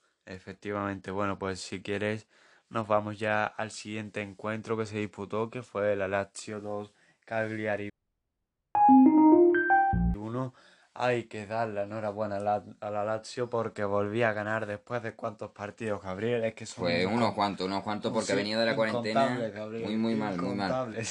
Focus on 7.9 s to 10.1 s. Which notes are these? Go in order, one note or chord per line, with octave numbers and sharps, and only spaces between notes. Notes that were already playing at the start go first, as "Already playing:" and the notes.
G#5
C4
D#4
D#4
F4
G6
G5
A#1